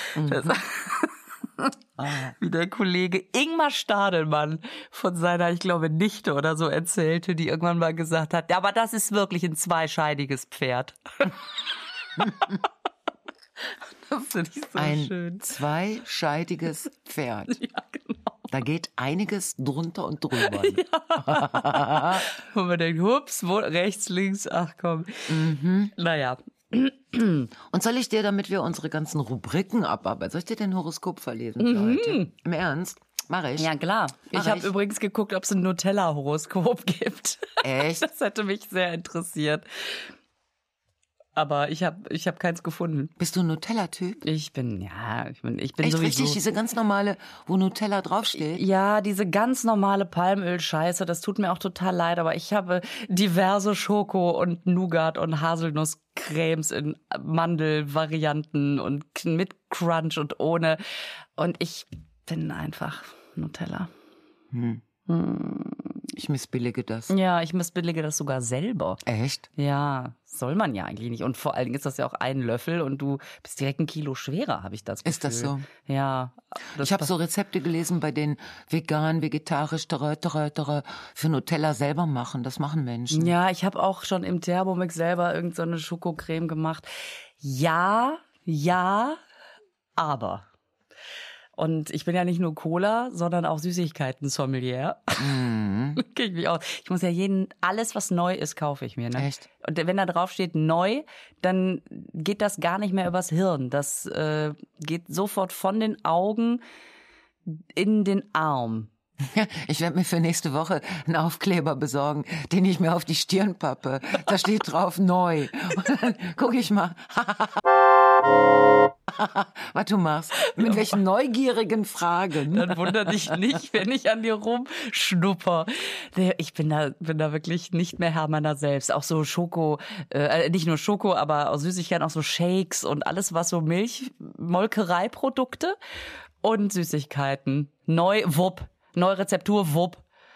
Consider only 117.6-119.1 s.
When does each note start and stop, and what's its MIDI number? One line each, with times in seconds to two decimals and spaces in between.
117.66 118.19 67
117.66 118.19 72
117.66 118.19 77
117.66 118.19 81
117.66 118.19 84
118.23 118.85 44
118.23 118.85 49
118.23 118.85 77
118.23 118.85 82
118.23 118.85 84